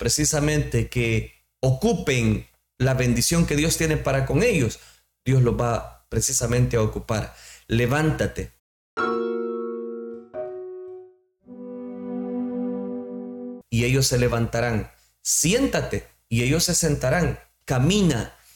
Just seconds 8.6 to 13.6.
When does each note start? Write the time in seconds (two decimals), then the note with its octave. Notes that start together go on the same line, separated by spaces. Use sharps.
8.97 A#3 F4 F#4 C#6 E6 F6
10.34 F#4 D#5
11.44 G3 B3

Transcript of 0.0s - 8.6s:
precisamente, que ocupen la bendición que Dios tiene para con ellos, Dios los va precisamente a ocupar. Levántate,